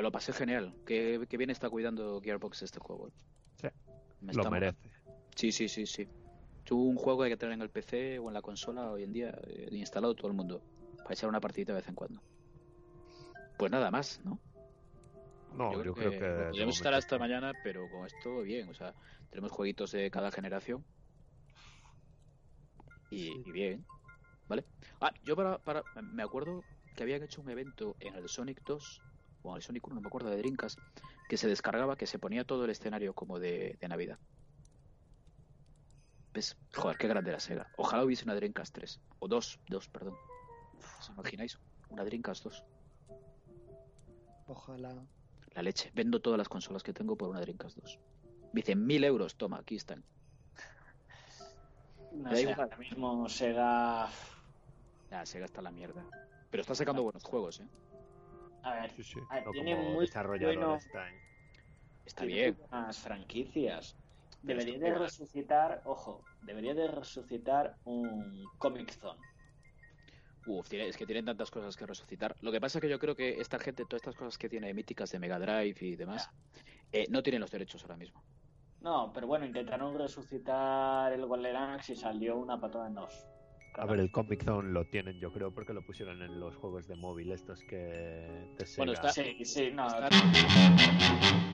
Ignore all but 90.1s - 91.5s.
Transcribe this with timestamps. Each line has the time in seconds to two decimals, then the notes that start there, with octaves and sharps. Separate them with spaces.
90.11 G2
90.33 E2
90.48 G2
90.56 F#2
90.78 E2
91.00 F#2
91.22 G2